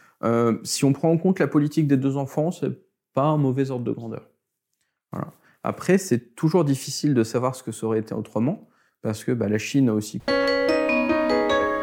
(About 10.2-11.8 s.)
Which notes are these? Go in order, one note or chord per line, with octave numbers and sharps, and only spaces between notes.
C#4 B4
B4
D#4 D#5
B3
B3 D#4
G#4 B4
G#4 C#5
C#5